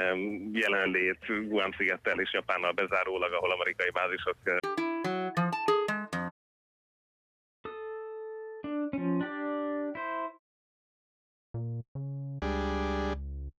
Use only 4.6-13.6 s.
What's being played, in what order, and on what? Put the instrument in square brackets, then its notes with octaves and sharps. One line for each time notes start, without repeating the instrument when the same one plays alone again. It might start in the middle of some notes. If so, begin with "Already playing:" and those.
[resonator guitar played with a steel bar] G4
E4
F#3
F3
A5
G#4
G#3
F2
[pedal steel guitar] A4 D#6
D4
F3 C#4
D4 G4 D5
E4 C5
[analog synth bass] A#2
C#3
[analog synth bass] C#2 [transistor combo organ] G3 D4 G#4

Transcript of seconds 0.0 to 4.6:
jelenlét Guam-szigettel és Japánnal bezárólag, ahol amerikai bázisok